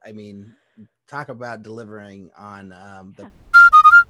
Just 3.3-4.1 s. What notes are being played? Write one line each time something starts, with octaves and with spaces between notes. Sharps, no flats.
F6
D#6
D#6
F6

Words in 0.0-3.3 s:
I mean, talk about delivering on um the Yeah.